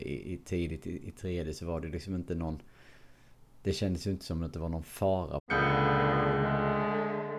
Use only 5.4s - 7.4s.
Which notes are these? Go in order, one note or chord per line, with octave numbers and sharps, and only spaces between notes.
C#2 A#2 D3 B3 G#4 G6 C#7
D3 G#3 A3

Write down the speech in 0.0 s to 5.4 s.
i, i tidigt i, i tredje så var det liksom inte någon, det kändes ju inte som att det var någon fara